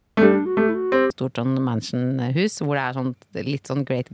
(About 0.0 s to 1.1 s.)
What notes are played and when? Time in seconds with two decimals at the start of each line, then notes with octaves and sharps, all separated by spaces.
0.17 A3
0.21 G3 D4
0.33 D4
0.45 F#4
0.57 A3 G4
0.69 E4
0.75 F#4
0.92 C4 G4